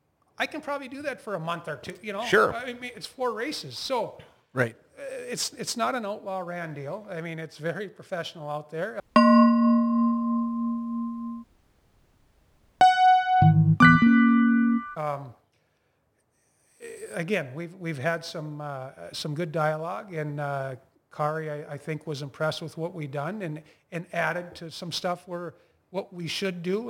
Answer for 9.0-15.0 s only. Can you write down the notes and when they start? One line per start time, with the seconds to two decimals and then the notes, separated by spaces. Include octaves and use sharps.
9.16 A#3 C6
12.81 F#5
13.41 G#2 D#3 E3
13.80 D1 E3 B3 D6 F#6 B6
14.02 A#3 C#4